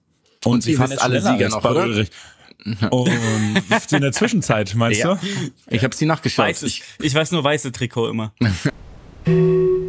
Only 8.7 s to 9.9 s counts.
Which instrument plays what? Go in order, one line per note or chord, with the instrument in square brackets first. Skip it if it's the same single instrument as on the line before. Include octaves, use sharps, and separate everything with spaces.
[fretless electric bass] E3 [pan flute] F#4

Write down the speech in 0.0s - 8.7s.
Und, ihr wisst alle schneller Sieger noch, oder? Ulrich. Und in der Zwischenzeit, meinst Ja. du? Ich habe sie nachgeschaut. Weißes, Ich, ich weiß nur weiße Trikot immer.